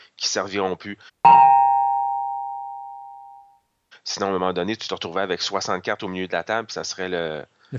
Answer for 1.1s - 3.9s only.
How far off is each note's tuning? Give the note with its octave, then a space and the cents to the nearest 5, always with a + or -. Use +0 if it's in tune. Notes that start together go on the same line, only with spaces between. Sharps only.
G5 +30 A#5 +0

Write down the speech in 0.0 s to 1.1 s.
qui serviront plus.